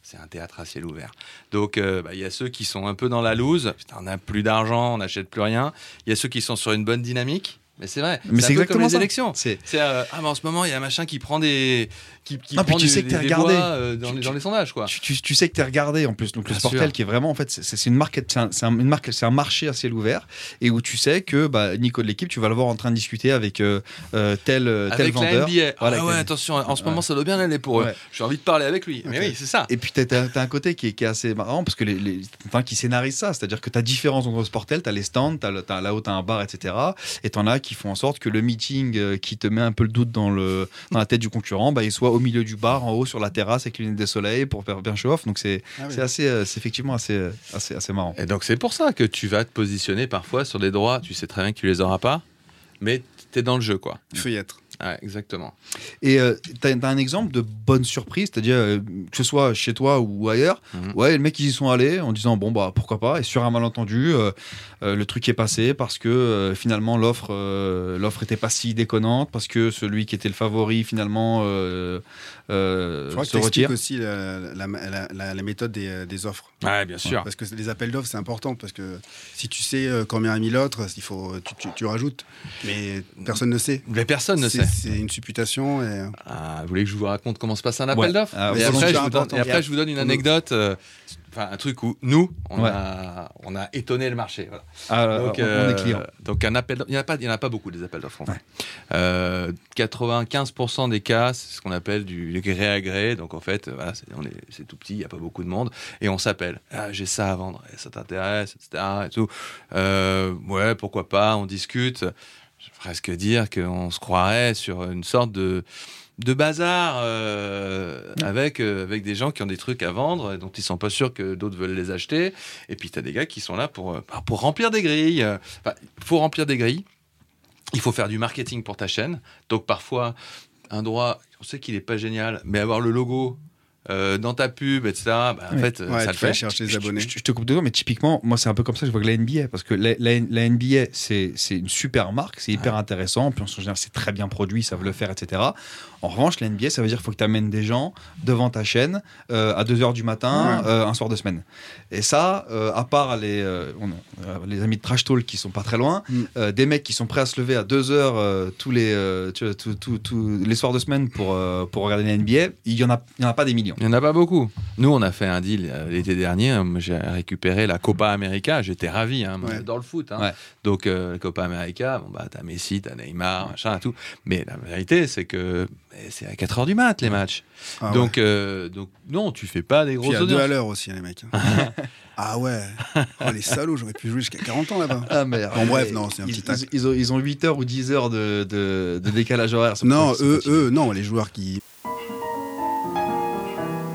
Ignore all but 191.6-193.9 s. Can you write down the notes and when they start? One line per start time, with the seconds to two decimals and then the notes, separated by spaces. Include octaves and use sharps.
191.85 A#3 B5
192.09 A#3
192.22 A#5
192.34 C#4
192.58 E4 A5
192.84 F3
192.96 G#5
193.08 A#3
193.33 G3
193.58 E3